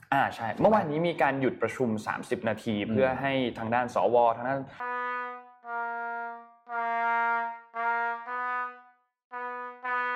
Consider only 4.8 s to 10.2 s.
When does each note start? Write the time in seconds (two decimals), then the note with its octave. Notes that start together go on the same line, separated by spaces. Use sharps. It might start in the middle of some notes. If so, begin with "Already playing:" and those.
Already playing: B3
5.65 A#3
6.69 A#3
7.75 A#3
8.27 B3
9.32 B3
9.84 B3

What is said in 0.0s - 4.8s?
อ่าใช่ เมื่อวานนี้มีการหยุดประชุม 30 นาที เพื่อให้ทางด้านสวทางด้าน